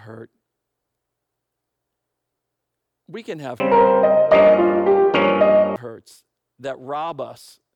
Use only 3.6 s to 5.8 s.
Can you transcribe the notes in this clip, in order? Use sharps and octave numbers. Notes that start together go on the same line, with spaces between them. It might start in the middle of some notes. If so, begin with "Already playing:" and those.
Already playing: C#3 G3 C4
A#4
C5
D#5
G2 F3 A#3 C#4 D#5
F4
G4
G2 F3 A#3 C#4 C#5
D#5